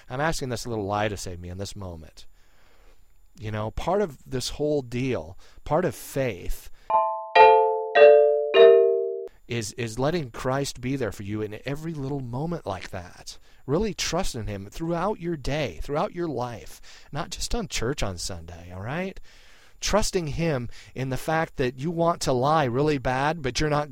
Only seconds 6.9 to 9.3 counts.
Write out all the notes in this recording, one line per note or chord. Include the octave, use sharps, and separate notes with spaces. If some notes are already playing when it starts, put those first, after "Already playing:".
Already playing: E5 A5 C6
A4 C5 F5 A5
A4 D5 F5
G4 A#4 E5